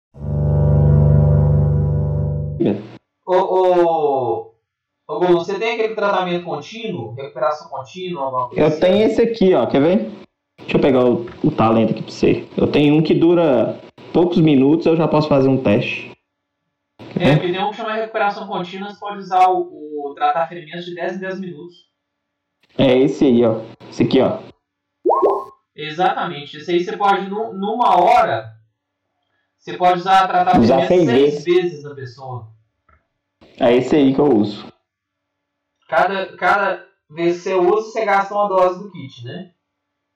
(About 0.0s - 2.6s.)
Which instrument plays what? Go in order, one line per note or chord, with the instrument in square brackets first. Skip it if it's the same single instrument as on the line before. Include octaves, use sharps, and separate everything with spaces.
[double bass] D2 G2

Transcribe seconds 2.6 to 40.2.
velho. Ô, ô, ô você tem aquele tratamento contínuo? Recuperação contínua, alguma coisa Eu assim? tenho esse aqui, ó, quer ver? Deixa eu pegar o, o talento aqui pra você. Eu tenho um que dura poucos minutos, eu já posso fazer um teste. É, porque tem um que chama recuperação contínua, você pode usar o, o tratar ferimentos de 10 em 10 minutos. É esse aí, ó. Esse aqui, ó. Exatamente. Isso aí você pode, nu- numa hora, você pode usar tratar Usar seis seis vezes na pessoa. É esse aí que eu uso. Cada, cada vez que você usa, você gasta uma dose do kit, né?